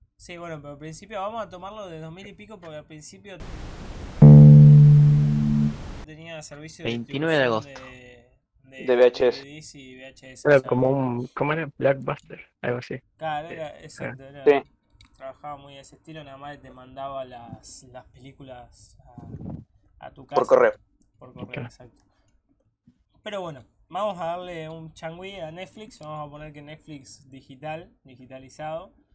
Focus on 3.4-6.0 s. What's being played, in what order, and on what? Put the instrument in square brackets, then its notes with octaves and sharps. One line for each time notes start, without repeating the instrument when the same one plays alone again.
[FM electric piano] D3 A3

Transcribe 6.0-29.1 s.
tenía servicio 29 de distribución de, De VHS. DVDs y VHS. Era o sea, como un, ¿cómo era? Blackbuster, algo así. Claro, era, exacto, era- Sí. trabajaba muy a ese estilo, nada más te mandaba las, las películas a, a tu casa. por correo. Por correo, Claro. exacto. Pero bueno, vamos a darle un changüí a Netflix. Vamos a poner que Netflix digital, digitalizado,